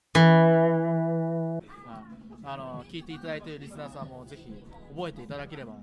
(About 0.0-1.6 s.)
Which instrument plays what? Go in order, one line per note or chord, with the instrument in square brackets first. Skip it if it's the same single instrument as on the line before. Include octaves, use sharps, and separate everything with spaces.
[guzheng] E3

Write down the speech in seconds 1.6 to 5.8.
まあ、あの聞いていただいているリスナーさんもぜひ覚えていただければ。